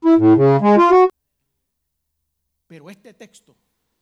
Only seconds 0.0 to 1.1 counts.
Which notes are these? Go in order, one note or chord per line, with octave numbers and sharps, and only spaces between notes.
E4
A2
C#3
G#3
F4
F#4